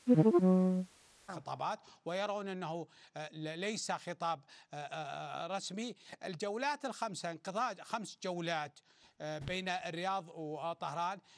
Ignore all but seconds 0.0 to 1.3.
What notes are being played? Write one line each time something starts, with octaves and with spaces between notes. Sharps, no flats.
B3
D#3
A3
F4
F#3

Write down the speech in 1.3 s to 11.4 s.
الخطابات ويرون أنه ليس خطاب رسمي الجولات الخمسة انقضاء خمس جولات بين الرياض وطهران